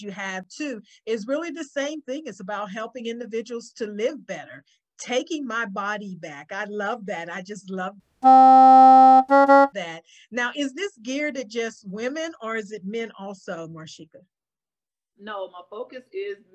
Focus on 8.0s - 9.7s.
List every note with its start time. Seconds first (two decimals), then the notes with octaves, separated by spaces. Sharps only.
8.24 C4
9.30 C#4
9.48 C#4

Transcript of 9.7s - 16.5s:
that. Now, is this geared at just women or is it men also, Marshika? No, my focus is